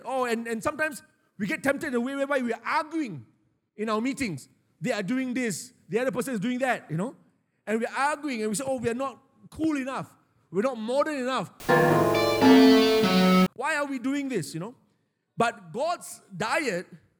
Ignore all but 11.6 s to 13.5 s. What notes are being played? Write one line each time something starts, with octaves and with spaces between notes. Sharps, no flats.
D#3 A#3 B3 F4 B4 F5
A2 G#3
D5
A#3 C4 A4 E5
F#3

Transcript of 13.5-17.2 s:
Why are we doing this, you know? But God's diet